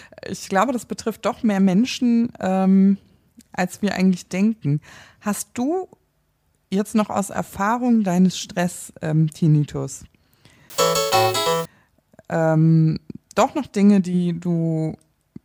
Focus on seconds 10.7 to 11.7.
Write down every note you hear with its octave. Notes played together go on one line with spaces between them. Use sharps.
E3 A4 C#5
A4 C#5
A2 F#4 A4
E4 G#4
E3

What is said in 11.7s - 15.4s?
ähm, doch noch Dinge, die du